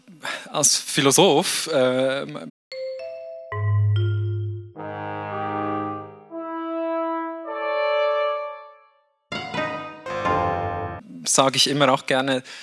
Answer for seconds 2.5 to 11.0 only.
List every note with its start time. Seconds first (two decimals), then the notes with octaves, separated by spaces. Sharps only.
2.72 C5
2.99 E5
3.52 G#2
3.96 F4
4.76 G#2 D#3
5.32 G4
6.32 E4
7.46 A4 C#5 D5
9.32 F5 F#5
9.54 D#4 B4
10.06 G#1 F4 C5 F#5
10.25 G1 F2 F4